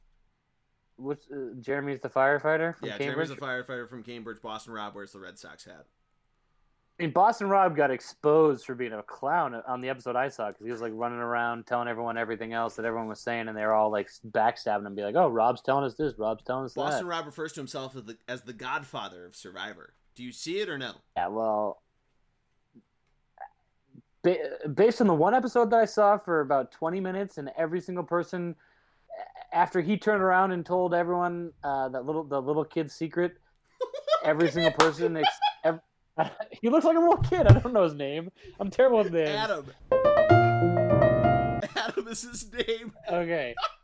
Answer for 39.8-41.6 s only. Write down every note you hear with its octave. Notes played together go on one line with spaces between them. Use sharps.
C5
D5
D#5
A#2 F5
F3
D#5
C2 D5
D#5
C2 F5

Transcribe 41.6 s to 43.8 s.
Adam is his name. Okay.